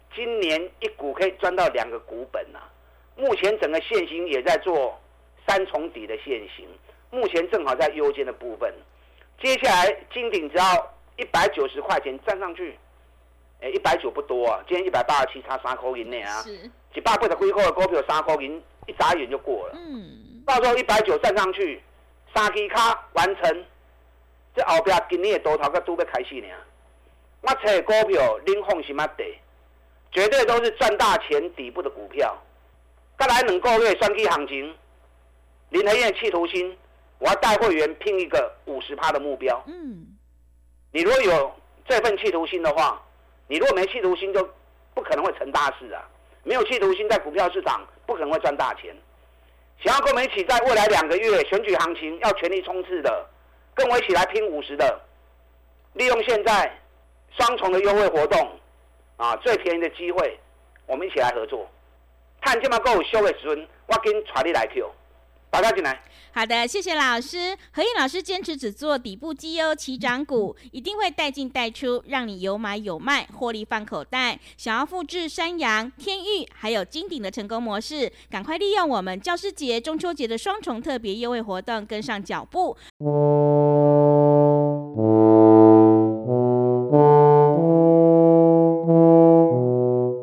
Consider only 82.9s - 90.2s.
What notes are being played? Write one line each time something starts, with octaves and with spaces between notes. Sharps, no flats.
D3
A2
B2
D3
E3
E3
B2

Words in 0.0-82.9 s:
今年一股可以赚到两个股本呐、啊。目前整个线型也在做三重底的线型，目前正好在优间的部分。接下来金鼎只要一百九十块钱站上去，哎，一百九不多啊，今天一百八十七，差三块银内啊，几百倍的亏扣的股票三块银，一眨眼就过了。嗯，到时候一百九站上去，三支卡完成，这后边今年的多头个都要开始呢。我找股票，恁放心啊，得，绝对都是赚大钱底部的股票。再来两个月选举行情，林和燕企图心，我要带会员拼一个五十趴的目标。嗯，你如果有这份企图心的话，你如果没企图心，就不可能会成大事啊。没有企图心，在股票市场不可能会赚大钱。想要跟我们一起在未来两个月选举行情要全力冲刺的，跟我一起来拼五十的，利用现在。双重的优惠活动，啊，最便宜的机会，我们一起来合作。看这么够优惠时阵，我跟传你来 Q。大家进来。好的，谢谢老师。何毅老师坚持只做底部绩优起涨股，一定会带进带出，让你有买有卖，获利放口袋。想要复制山羊、天域还有金鼎的成功模式，赶快利用我们教师节、中秋节的双重特别优惠活动，跟上脚步。